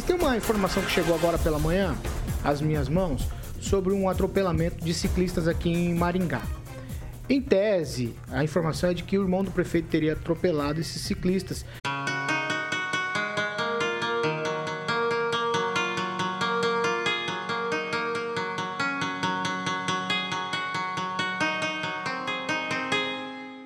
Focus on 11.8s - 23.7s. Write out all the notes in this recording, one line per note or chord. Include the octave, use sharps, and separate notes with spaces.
C#3
F#4
D#4
F#4
F#4
F#4
G#3
G#3
A#3
F4
A#3
D#3
F#3
F#3
A#3
A#3
A#3
F#3
F4
F#3
F#3
A#3
A#3
F4
G#4
F#3
A#3
D#4
A#3
A#3
F#3
F#3
C#4
F#3
F#3
F#3
F#3
F#3
G#4
F#3
F#4
F#3
F#3
F#4
D#4
D#4
F#3
C4
G#4
D#4
C4
G#4